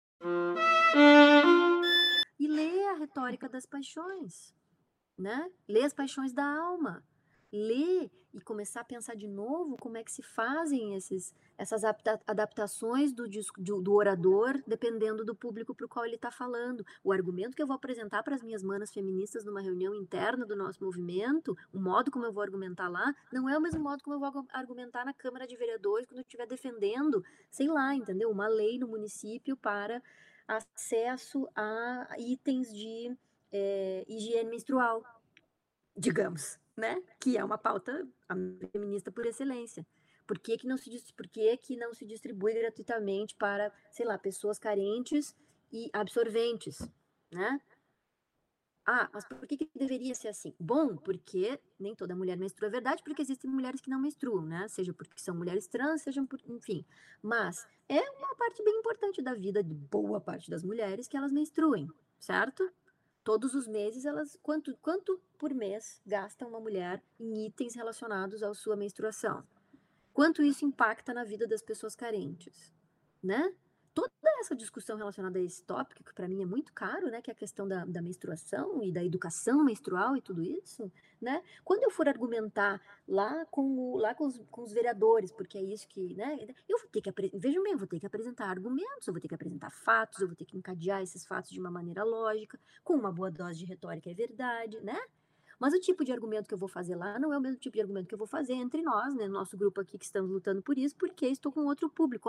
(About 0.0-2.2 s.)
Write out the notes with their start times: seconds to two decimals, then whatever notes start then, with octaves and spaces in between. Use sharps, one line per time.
0.22 F3
0.57 E5
0.96 D4
1.45 F4
1.85 A6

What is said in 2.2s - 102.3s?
e lê a retórica das paixões, né? Lê as paixões da alma ler e começar a pensar de novo como é que se fazem esses, essas adaptações do, do, do orador, dependendo do público para o qual ele está falando. O argumento que eu vou apresentar para as minhas manas feministas numa reunião interna do nosso movimento, o modo como eu vou argumentar lá, não é o mesmo modo como eu vou argumentar na Câmara de Vereadores quando eu estiver defendendo, sei lá, entendeu? Uma lei no município para acesso a itens de é, higiene menstrual, digamos né? Que é uma pauta feminista por excelência. Por que, que, não, se, por que, que não se distribui gratuitamente para, sei lá, pessoas carentes e absorventes, né? Ah, mas por que, que deveria ser assim? Bom, porque nem toda mulher menstrua é verdade, porque existem mulheres que não menstruam, né? Seja porque são mulheres trans, seja por, enfim. Mas é uma parte bem importante da vida de boa parte das mulheres que elas menstruem, certo? Todos os meses, elas quanto, quanto por mês gasta uma mulher em itens relacionados à sua menstruação? Quanto isso impacta na vida das pessoas carentes, né? Toda essa discussão relacionada a esse tópico, que para mim é muito caro, né, que é a questão da, da, menstruação e da educação menstrual e tudo isso, né, quando eu for argumentar lá com, o, lá com, os, com os vereadores, porque é isso que, né, eu vou ter que, vejam bem, eu vou ter que apresentar argumentos, eu vou ter que apresentar fatos, eu vou ter que encadear esses fatos de uma maneira lógica, com uma boa dose de retórica, é verdade, né, mas o tipo de argumento que eu vou fazer lá não é o mesmo tipo de argumento que eu vou fazer entre nós, né? Nosso grupo aqui que estamos lutando por isso, porque estou com outro público.